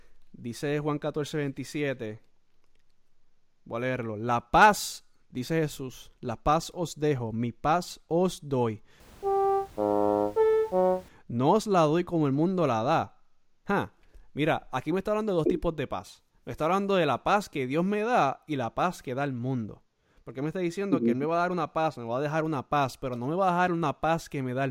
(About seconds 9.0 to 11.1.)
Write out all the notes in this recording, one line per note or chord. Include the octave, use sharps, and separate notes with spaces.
G4
G#2
A4
F#3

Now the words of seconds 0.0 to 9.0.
dice Juan 14, 27. Voy a leerlo. La paz, dice Jesús, la paz os dejo, mi paz os doy.